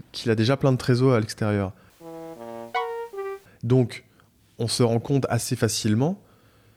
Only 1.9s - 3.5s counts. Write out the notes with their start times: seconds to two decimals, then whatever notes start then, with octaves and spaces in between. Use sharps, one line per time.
2.01 E3
2.36 A#2
2.75 A#4 F#5 B5 C#6
3.13 G4